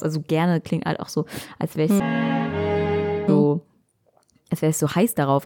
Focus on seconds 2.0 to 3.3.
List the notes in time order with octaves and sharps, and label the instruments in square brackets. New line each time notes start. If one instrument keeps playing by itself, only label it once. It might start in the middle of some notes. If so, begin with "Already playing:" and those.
Already playing: [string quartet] C#3 E3 A#3 C#4 G#4
F#2 E3 G#3 D#4 G#4